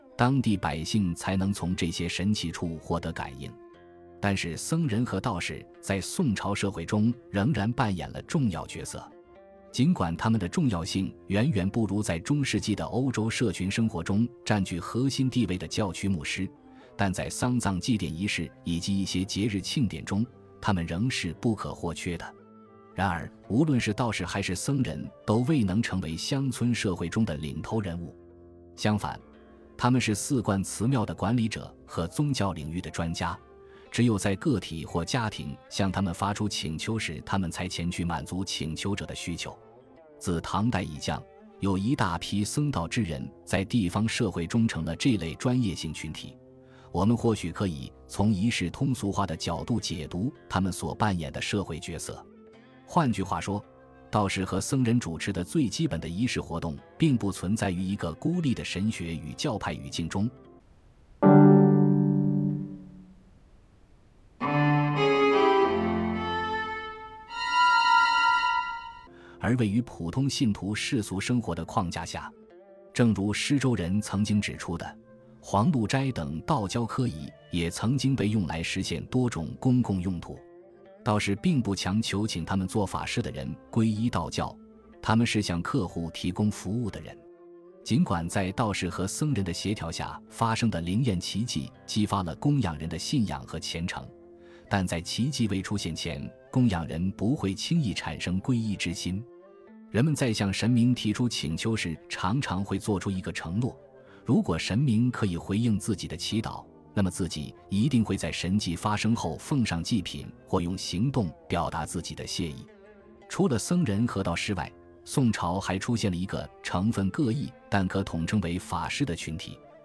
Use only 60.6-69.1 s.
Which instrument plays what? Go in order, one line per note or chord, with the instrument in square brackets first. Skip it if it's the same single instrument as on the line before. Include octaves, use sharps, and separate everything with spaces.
[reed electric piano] D3 F#3 G3 D4
[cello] D3
C#4 G#4
E4 G4
F2 A3
A4
[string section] A#5 B5 F6